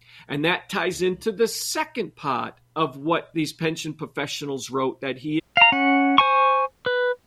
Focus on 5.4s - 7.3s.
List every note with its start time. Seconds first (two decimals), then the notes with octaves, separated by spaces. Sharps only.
5.57 F5 A#5
5.72 C#4 F#5
6.18 C5 G#5 C#6
6.86 B4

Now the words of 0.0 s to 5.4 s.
And that ties into the second part of what these pension professionals wrote that he